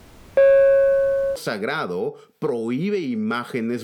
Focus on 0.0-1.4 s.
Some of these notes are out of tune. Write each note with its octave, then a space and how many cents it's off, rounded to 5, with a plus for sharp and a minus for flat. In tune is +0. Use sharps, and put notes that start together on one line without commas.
C#5 -20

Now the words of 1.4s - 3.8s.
sagrado prohíbe imágenes